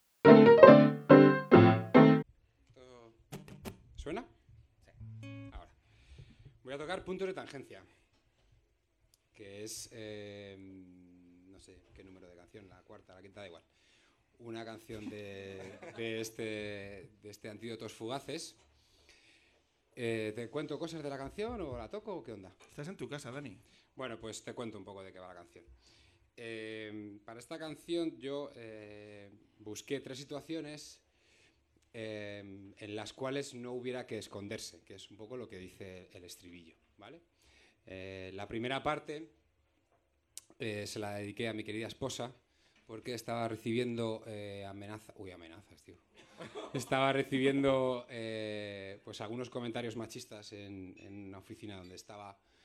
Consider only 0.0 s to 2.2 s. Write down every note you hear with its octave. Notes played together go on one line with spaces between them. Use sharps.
D3 A3 C4 A#4
A4
A#4
D#5
C5
D3 A3 C4 D5
D3 G3 C4 C5
A2 F3 C4
D#3 A3 C4 A4